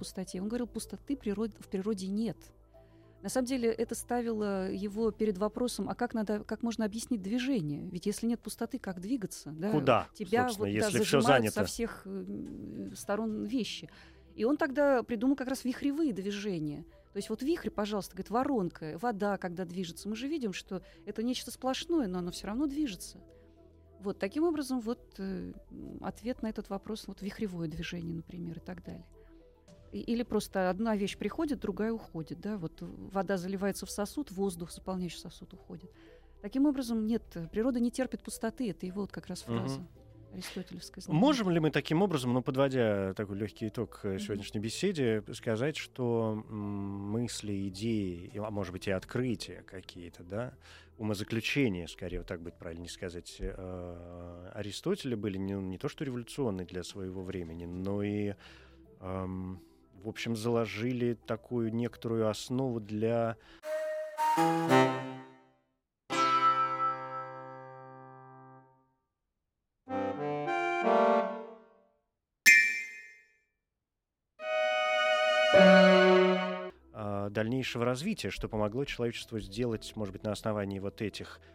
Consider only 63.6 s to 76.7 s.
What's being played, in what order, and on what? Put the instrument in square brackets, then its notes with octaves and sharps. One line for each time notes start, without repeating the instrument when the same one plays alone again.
[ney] D#5
A#5
[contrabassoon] E3 [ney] G#5
[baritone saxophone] C3 [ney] D5
[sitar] C3 E4
[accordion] G2 C4
D3
F4 G5
G3 A3 A#3
[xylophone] A6 A#6 C7 D7 D#7
[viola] D#5 F#5
[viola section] F#3 [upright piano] D5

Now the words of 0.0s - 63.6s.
пустоте. Он говорил, пустоты природ- в природе нет. На самом деле это ставило его перед вопросом, а как, надо, как можно объяснить движение? Ведь если нет пустоты, как двигаться? Да? Куда, Тебя вот, да, если все занято? со всех э, сторон вещи. И он тогда придумал как раз вихревые движения. То есть вот вихрь, пожалуйста, говорит, воронка, вода, когда движется. Мы же видим, что это нечто сплошное, но оно все равно движется. Вот таким образом вот э, ответ на этот вопрос вот вихревое движение, например, и так далее. И- Или просто одна вещь приходит, другая уходит, да, вот вода заливается в сосуд, воздух, заполняющий сосуд, уходит. Таким образом, нет, природа не терпит пустоты, это его вот как раз фраза аристотелевская. знаменитая. Можем ли мы таким образом, ну, подводя такой легкий итог э, сегодняшней беседе, сказать, что мысли, идеи, а может быть и открытия какие-то, да, умозаключения, скорее, вот так будет правильнее сказать, э, Аристотеля были не, не то что революционные для своего времени, но и, эм, в общем, заложили такую некоторую основу для